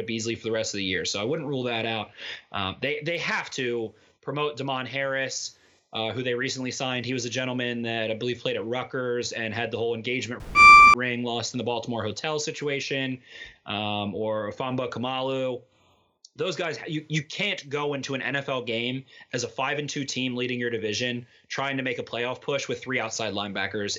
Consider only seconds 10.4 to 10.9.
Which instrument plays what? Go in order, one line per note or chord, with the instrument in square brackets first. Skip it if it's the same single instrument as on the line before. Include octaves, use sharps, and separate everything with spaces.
[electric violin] D6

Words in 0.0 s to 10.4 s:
Beasley for the rest of the year. So I wouldn't rule that out. Um, they, they have to promote Damon Harris uh, who they recently signed. He was a gentleman that I believe played at Rutgers and had the whole engagement